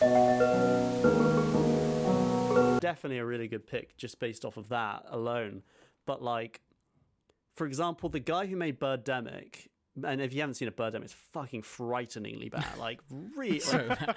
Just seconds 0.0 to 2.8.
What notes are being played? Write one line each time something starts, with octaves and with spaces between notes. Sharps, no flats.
B2 B3 F#4 D#5
F#5
D#5
B4
B2 F#3 C#4
D#2 D#3 G#3 B4
G#4
G#4
D#2 D#3 B3 D#4 F#4
B2 F#3 B3 F#4
G#4
B2 B3 F#4 B4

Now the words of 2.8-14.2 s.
definitely a really good pick just based off of that alone. But like, for example, the guy who made Birdemic, and if you haven't seen a Birdemic, it's fucking frighteningly bad. Like, really, So like, bad.